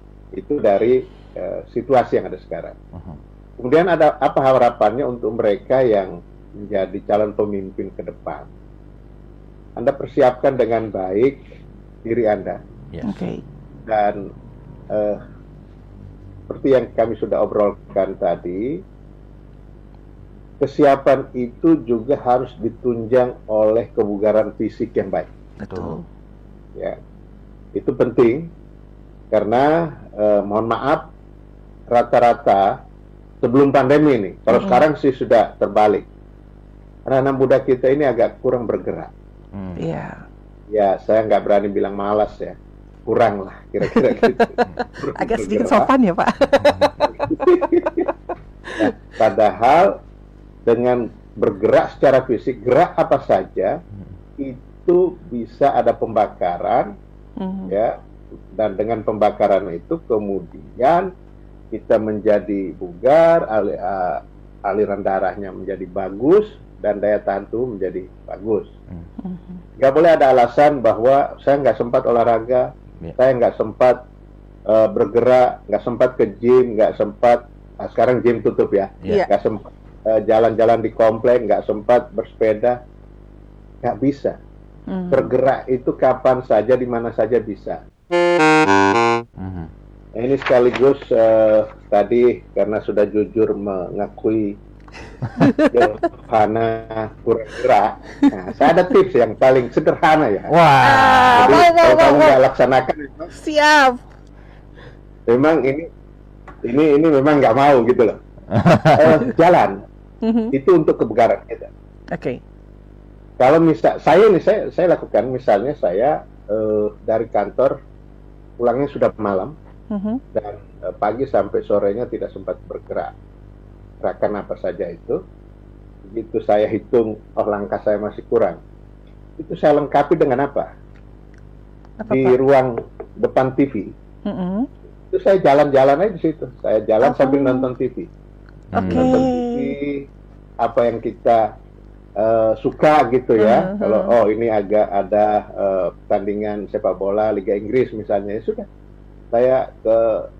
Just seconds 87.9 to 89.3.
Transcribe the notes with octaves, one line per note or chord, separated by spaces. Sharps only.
F3
D#3
G2
A#2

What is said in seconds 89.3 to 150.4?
Mm -hmm. Nah, ini sekaligus uh, tadi karena sudah jujur mengakui sederhana kurang gerak. Nah, saya ada tips yang paling sederhana ya. Wah. Jadi, kalau kamu nggak laksanakan, siap memang ini ini ini memang nggak mau gitu loh. uh, jalan mm-hmm. itu untuk kebugaran kita. Oke. Okay. Kalau misal saya ini saya saya lakukan misalnya saya uh, dari kantor pulangnya sudah malam mm-hmm. dan uh, pagi sampai sorenya tidak sempat bergerak. Gerakan apa saja itu. Begitu saya hitung oh langkah saya masih kurang. Itu saya lengkapi dengan apa? apa di Pak? ruang depan TV. Mm-hmm itu saya jalan-jalan aja di situ. Saya jalan oh. sambil nonton TV. Okay. Nonton TV apa yang kita uh, suka gitu ya. Uh -huh. Kalau oh ini agak ada uh, pertandingan sepak bola Liga Inggris misalnya ya sudah. Saya ke